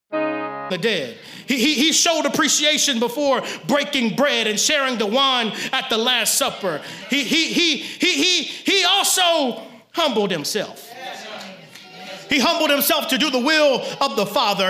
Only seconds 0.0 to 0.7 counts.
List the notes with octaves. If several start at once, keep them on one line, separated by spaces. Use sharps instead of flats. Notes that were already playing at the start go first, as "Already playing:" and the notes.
C#3 G#3 D#4